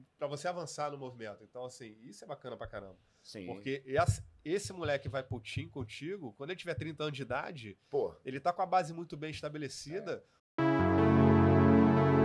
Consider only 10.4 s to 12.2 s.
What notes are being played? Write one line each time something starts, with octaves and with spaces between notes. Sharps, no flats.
C#3 E4
F#2
A3
C#3
F#2
F#2
A3
A3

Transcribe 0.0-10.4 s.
para você avançar no movimento. Então, assim, isso é bacana pra caramba. sim. Porque esse, esse moleque vai pro Tim contigo, quando ele tiver 30 anos de idade, Pô, ele tá com a base muito bem estabelecida.